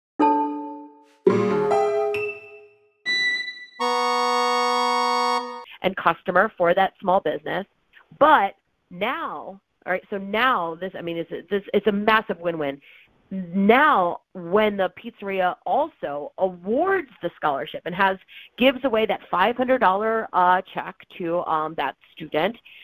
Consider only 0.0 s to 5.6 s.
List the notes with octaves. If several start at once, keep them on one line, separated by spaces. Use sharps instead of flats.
D4 A4 C#5 A5
A#2 G3 G#4
D#2
E5 G5
E7
B6
B3 A#5 C#6